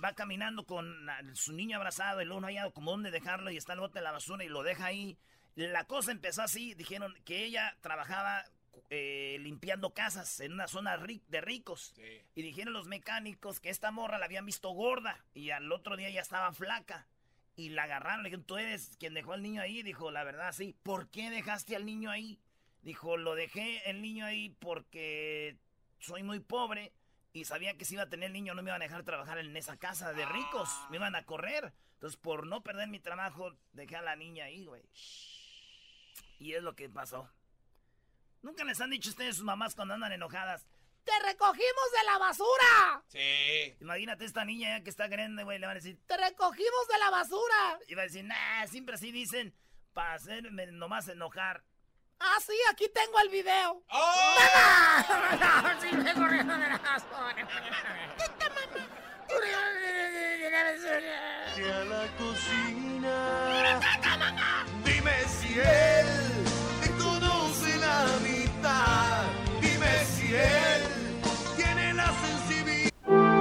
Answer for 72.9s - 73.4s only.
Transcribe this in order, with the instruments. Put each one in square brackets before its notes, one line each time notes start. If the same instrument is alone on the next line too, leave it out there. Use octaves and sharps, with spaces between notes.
[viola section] E3 A3 G4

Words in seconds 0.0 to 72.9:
va caminando con su niño abrazado y luego no haya como dónde dejarlo y está el bote de la basura y lo deja ahí. La cosa empezó así, dijeron que ella trabajaba eh, limpiando casas en una zona ri- de ricos. Y dijeron los mecánicos que esta morra la habían visto gorda y al otro día ya estaba flaca. Y la agarraron, le dijeron, tú eres quien dejó al niño ahí. Dijo, la verdad, sí. ¿Por qué dejaste al niño ahí? Dijo, lo dejé el niño ahí porque soy muy pobre y sabía que si iba a tener el niño no me iban a dejar trabajar en esa casa de ricos. Me iban a correr. Entonces, por no perder mi trabajo, dejé a la niña ahí, güey. Y es lo que pasó. Nunca les han dicho ustedes sus mamás cuando andan enojadas. ¡Te recogimos de la basura! Sí. Imagínate esta niña ya que está grande, güey, le van a decir, ¡te recogimos de la basura! Y va a decir, nah, siempre así dicen, para hacerme nomás enojar. Ah, sí, aquí tengo el video. ¡Oh! Sí,